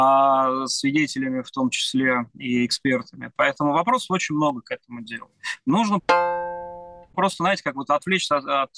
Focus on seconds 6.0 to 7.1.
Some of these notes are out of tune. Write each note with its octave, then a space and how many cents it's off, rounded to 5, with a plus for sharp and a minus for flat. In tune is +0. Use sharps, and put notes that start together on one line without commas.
F3 +0 C5 +0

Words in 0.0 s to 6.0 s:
свидетелями, в том числе и экспертами. Поэтому вопросов очень много к этому делу. Нужно